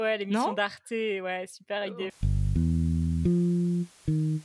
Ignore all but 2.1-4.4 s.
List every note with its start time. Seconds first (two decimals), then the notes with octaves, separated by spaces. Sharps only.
2.23 G1
2.56 E2
3.25 F3
4.08 D#3